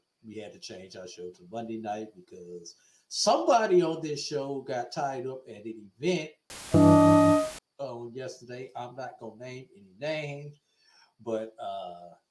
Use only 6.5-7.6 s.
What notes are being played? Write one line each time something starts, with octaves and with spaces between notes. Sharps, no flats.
G2 E3 D4 D#5